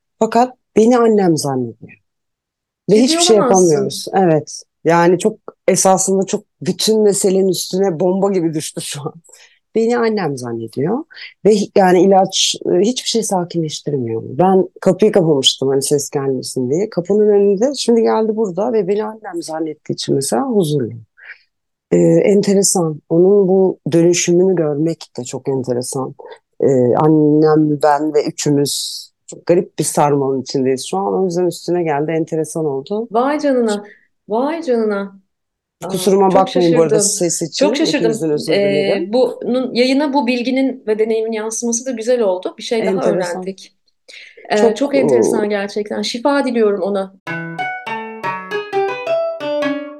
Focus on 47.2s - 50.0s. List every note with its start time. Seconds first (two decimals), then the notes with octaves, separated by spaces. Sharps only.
47.27 E3
47.58 F#5
47.86 A3
48.23 F#3
48.51 G#4
48.73 G4
48.88 B4
49.07 E5
49.40 D4
49.62 C#4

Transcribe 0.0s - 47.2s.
Fakat beni annem zannediyor. Ve hiçbir şey yapamıyoruz. Evet. Yani çok esasında çok bütün meselenin üstüne bomba gibi düştü şu an. Beni annem zannediyor. Ve yani ilaç e, hiçbir şey sakinleştirmiyor. Ben kapıyı kapamıştım hani ses gelmesin diye. Kapının önünde şimdi geldi burada ve beni annem zannettiği için mesela huzurlu. Ee, enteresan. Onun bu dönüşümünü görmek de çok enteresan. Ee, annem, ben ve üçümüz çok garip bir sarmalın içindeyiz şu an. O yüzden üstüne geldi. Enteresan oldu. Vay canına. Vay canına. Aa, Kusuruma çok bakmayın bu arada şaşırdım. ses Çok için. şaşırdım. Hepinizden özür Ee, bunun yayına bu bilginin ve deneyimin yansıması da güzel oldu. Bir şey daha Enteresan. öğrendik. Ee, Çok çok enteresan gerçekten. Şifa diliyorum ona.